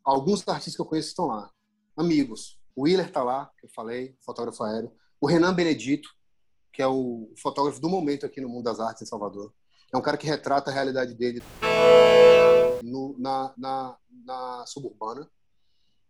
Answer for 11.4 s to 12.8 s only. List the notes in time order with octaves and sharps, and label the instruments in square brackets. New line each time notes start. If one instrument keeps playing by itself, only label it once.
[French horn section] B2 B4 [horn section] E3 A3